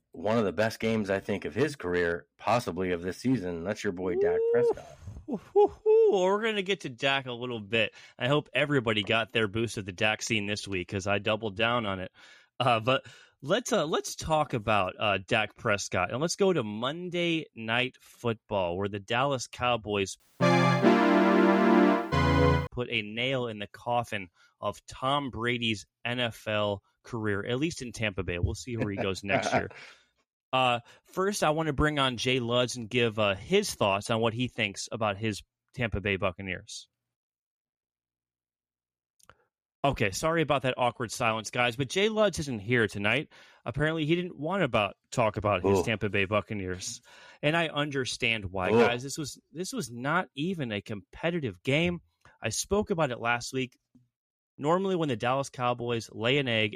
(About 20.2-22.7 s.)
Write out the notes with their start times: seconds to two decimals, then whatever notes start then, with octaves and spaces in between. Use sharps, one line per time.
20.40 C3 F3 D5 G#5 D6 C7
20.82 G3 A#3 D4 E4 F4
22.11 E2 C#3 B4 C6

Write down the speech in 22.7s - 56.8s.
put a nail in the coffin of Tom Brady's NFL career, at least in Tampa Bay. We'll see where he goes next year. Uh, first, I want to bring on Jay Luds and give uh, his thoughts on what he thinks about his Tampa Bay Buccaneers. Okay, sorry about that awkward silence, guys. But Jay Luds isn't here tonight. Apparently, he didn't want to about talk about his. Tampa Bay Buccaneers, and I understand why, guys. This was this was not even a competitive game. I spoke about it last week. Normally, when the Dallas Cowboys lay an egg,